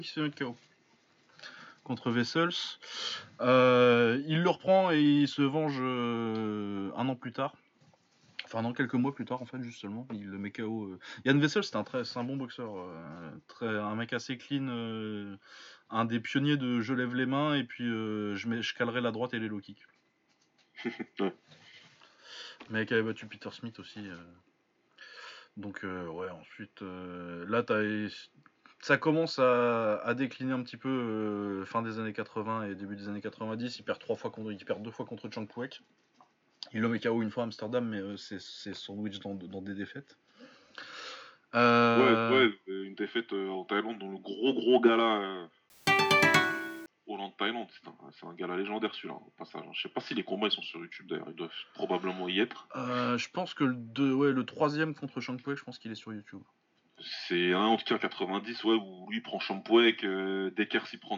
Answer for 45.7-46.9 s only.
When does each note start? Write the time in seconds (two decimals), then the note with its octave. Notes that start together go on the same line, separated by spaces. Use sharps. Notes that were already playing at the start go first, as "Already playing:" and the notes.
45.87 G4
45.99 A5
46.11 D5
46.22 E4
46.34 F#4